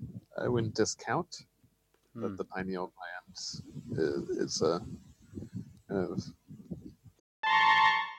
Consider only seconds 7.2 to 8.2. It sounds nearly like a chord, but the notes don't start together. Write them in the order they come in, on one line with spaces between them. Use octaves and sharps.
A5 C6 A#5 C#6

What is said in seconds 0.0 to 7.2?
i wouldn't discount that Hmm. the pineal gland is, is a kind of